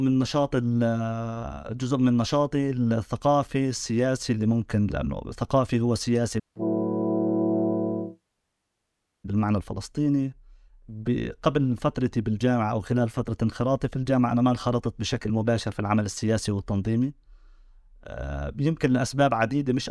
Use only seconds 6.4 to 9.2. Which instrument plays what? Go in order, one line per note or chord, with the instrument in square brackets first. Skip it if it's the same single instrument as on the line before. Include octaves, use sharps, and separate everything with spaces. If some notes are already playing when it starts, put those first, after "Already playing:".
[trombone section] A2 F#3 A3 E4 B4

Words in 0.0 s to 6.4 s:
من نشاط جزء من نشاطي الثقافي السياسي اللي ممكن لأنه ثقافي هو سياسي